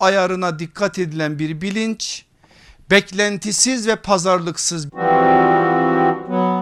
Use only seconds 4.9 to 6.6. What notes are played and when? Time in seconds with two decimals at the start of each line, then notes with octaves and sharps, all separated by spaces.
4.95 E3 F3 G3 C4 F#4
6.28 F#3 B3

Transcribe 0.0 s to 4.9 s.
ayarına dikkat edilen bir bilinç, beklentisiz ve pazarlıksız